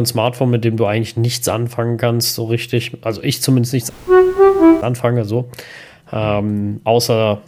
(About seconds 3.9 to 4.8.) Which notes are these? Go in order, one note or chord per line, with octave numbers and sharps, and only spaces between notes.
F#4
G4
E4